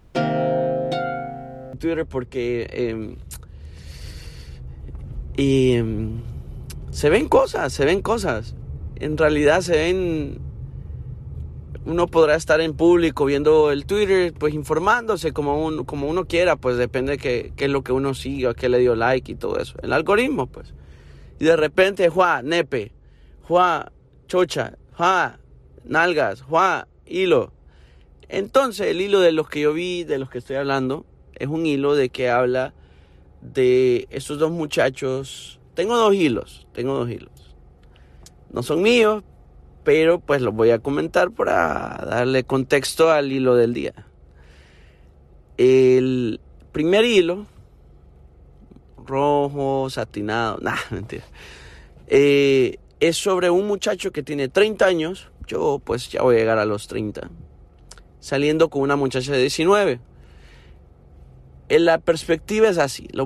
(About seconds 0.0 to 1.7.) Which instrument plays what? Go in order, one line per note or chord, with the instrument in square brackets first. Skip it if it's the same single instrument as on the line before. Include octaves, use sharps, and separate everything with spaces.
[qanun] C3 D#3 A#3 A#4
F5 F#5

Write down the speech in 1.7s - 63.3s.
Twitter porque... Em, y em, se ven cosas, se ven cosas. En realidad se ven uno podrá estar en público viendo el Twitter, pues informándose como, uno, como uno quiera, pues depende de qué, es lo que uno siga, qué le dio like y todo eso. El algoritmo, pues. Y de repente, Juan, nepe, Juan, chocha, Juan, nalgas, Juan, hilo. Entonces, el hilo de los que yo vi, de los que estoy hablando, es un hilo de que habla de estos dos muchachos. Tengo dos hilos, tengo dos hilos. No son míos, pero pues lo voy a comentar para darle contexto al hilo del día. El primer hilo, rojo, satinado, nah, mentira, eh, es sobre un muchacho que tiene 30 años, yo pues ya voy a llegar a los 30, saliendo con una muchacha de 19. En la perspectiva es así, lo